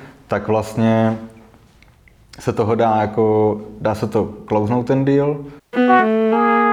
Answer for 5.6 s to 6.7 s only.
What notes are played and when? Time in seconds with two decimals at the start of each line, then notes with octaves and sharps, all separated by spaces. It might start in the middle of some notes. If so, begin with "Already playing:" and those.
5.74 B3
5.88 F#4
6.03 A3
6.32 A#3 G#4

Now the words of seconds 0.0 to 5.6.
tak vlastně se toho dá jako, dá se to klouznout ten deal,